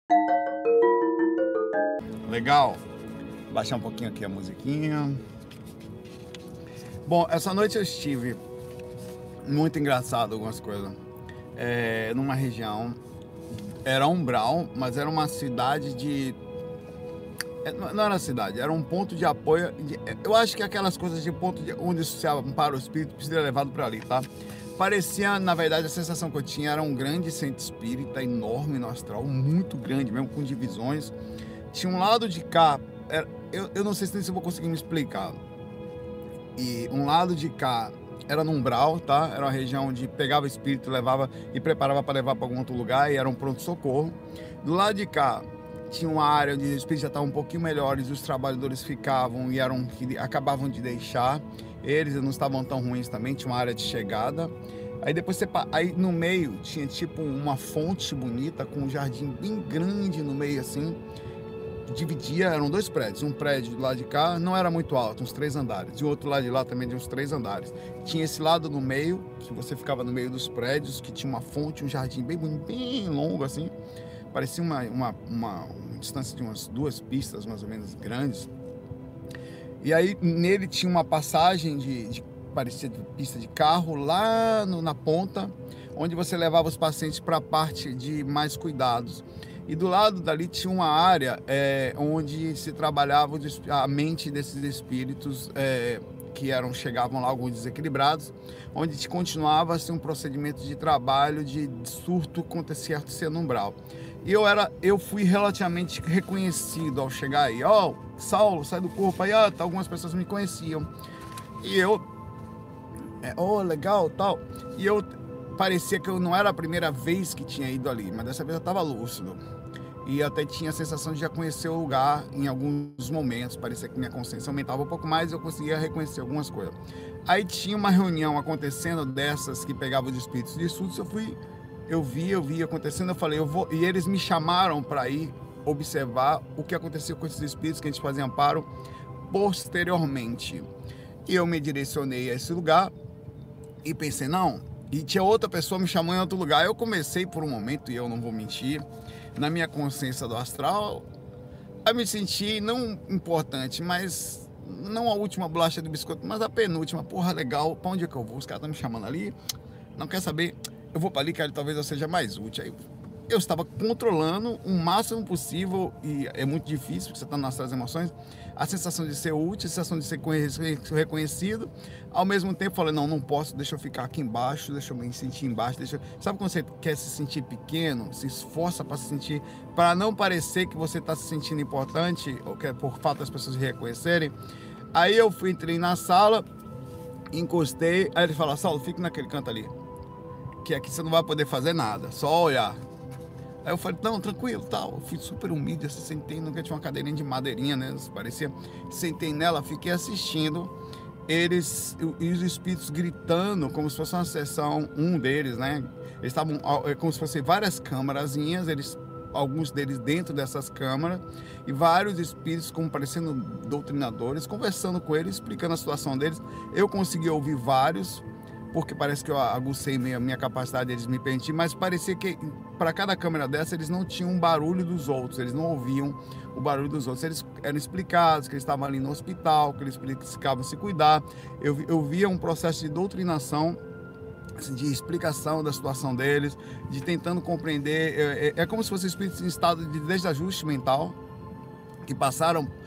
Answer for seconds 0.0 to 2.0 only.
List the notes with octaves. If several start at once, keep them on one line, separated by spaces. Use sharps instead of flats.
D#4 F5
C#5 F5
C#5
A#4
F4
E4
E4
C5
A4
D4 D#5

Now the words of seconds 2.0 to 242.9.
Legal. Baixar um pouquinho aqui a musiquinha. Bom, essa noite eu estive muito engraçado algumas coisas. É, numa região era Umbral, mas era uma cidade de é, não era cidade, era um ponto de apoio. De, eu acho que aquelas coisas de ponto de, onde se ampara o espírito precisa ser levado para ali, tá? Parecia, na verdade, a sensação que eu tinha era um grande centro espírita, enorme no astral, muito grande, mesmo com divisões. Tinha um lado de cá, era, eu, eu não sei se eu vou conseguir me explicar. E um lado de cá era no umbral, tá? Era uma região onde pegava espírito, levava e preparava para levar para algum outro lugar e era um pronto-socorro. Do lado de cá tinha uma área onde os espíritos já estavam um pouquinho melhores, os trabalhadores ficavam e eram que acabavam de deixar. Eles não estavam tão ruins também, tinha uma área de chegada. Aí depois você aí no meio tinha tipo uma fonte bonita com um jardim bem grande no meio assim. Dividia, eram dois prédios. Um prédio do lado de cá não era muito alto, uns três andares. E o outro lado de lá também de uns três andares. Tinha esse lado no meio, que você ficava no meio dos prédios, que tinha uma fonte, um jardim bem bonito, bem longo assim parecia uma, uma, uma, uma distância de umas duas pistas mais ou menos grandes. E aí nele tinha uma passagem de, de parecia pista de carro lá no, na ponta, onde você levava os pacientes para a parte de mais cuidados. E do lado dali tinha uma área é, onde se trabalhava a mente desses espíritos é, que eram chegavam lá alguns desequilibrados, onde continuava assim, um procedimento de trabalho de surto contra certo cenumbral. E eu era, eu fui relativamente reconhecido ao chegar aí. Ó, oh, Saulo, sai do corpo aí. Ah, tá, algumas pessoas me conheciam. E eu, é, oh, legal, tal. E eu parecia que eu não era a primeira vez que tinha ido ali, mas dessa vez eu estava lúcido. E até tinha a sensação de já conhecer o lugar em alguns momentos. Parecia que minha consciência aumentava um pouco mais e eu conseguia reconhecer algumas coisas. Aí tinha uma reunião acontecendo dessas que pegavam os espíritos de estudos. Eu fui eu vi, eu vi acontecendo, eu falei, eu vou. E eles me chamaram para ir observar o que aconteceu com esses espíritos que a gente fazia amparo posteriormente. E eu me direcionei a esse lugar e pensei, não. E tinha outra pessoa me chamando em outro lugar. Eu comecei por um momento, e eu não vou mentir, na minha consciência do astral, a me sentir não importante, mas não a última bolacha do biscoito, mas a penúltima. Porra, legal, pra onde é que eu vou? Os caras estão me chamando ali, não quer saber eu vou para ali que talvez eu seja mais útil. Aí eu estava controlando o máximo possível, e é muito difícil, porque você está nas suas emoções, a sensação de ser útil, a sensação de ser reconhecido, ao mesmo tempo falando, não, não posso, deixa eu ficar aqui embaixo, deixa eu me sentir embaixo, deixa eu... Sabe quando você quer se sentir pequeno, se esforça para se sentir, para não parecer que você está se sentindo importante, ou que é por falta das pessoas reconhecerem? Aí eu fui, entrei na sala, encostei, aí ele fala, Saulo, fica naquele canto ali que aqui você não vai poder fazer nada, só olhar. Aí eu falei, não, tranquilo, tal. Eu fui super humilde, assim, sentei, nunca tinha uma cadeirinha de madeirinha, né? Parecia. Sentei nela, fiquei assistindo eles e os espíritos gritando como se fosse uma sessão, um deles, né? Eles estavam é como se fossem várias câmarazinhas, eles alguns deles dentro dessas câmaras e vários espíritos como parecendo doutrinadores conversando com eles, explicando a situação deles. Eu consegui ouvir vários porque parece que eu agucei minha, minha capacidade deles me permitir, mas parecia que para cada câmera dessa eles não tinham um barulho dos outros, eles não ouviam o barulho dos outros. Eles eram explicados que eles estavam ali no hospital, que eles precisavam se cuidar. Eu, eu via um processo de doutrinação assim, de explicação da situação deles, de tentando compreender. É, é, é como se fossem espíritos em estado de desajuste mental, que passaram